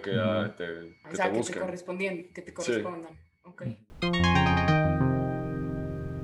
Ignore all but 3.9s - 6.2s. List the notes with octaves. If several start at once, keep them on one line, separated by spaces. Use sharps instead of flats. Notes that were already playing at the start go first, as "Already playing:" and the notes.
F3 C6 D#6
A#5 C#6
F2 G#5 C6
C#3 G5 A#5
D#5 G5
F2
D#5 G5
D#3 D#5 G5
F2
C3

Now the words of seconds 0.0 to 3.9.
que, ya te, que te busquen. Que te, que te correspondan. Okay.